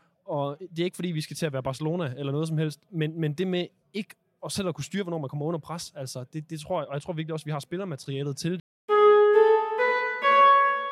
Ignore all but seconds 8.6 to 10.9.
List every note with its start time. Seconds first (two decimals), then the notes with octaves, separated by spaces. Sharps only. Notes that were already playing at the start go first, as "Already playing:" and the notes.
8.89 G#4
9.34 A4
9.78 B4
10.22 C#5